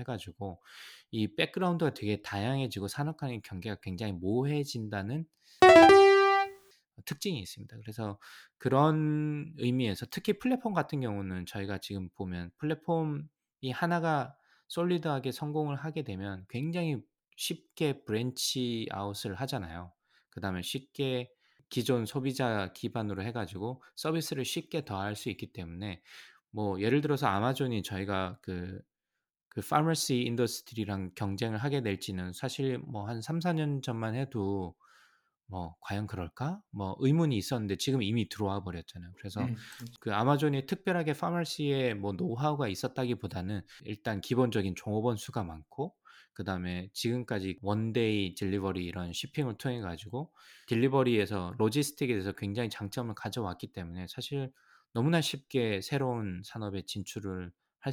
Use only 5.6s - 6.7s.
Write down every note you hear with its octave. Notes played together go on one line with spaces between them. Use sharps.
F#4
E5
E4
G5
G4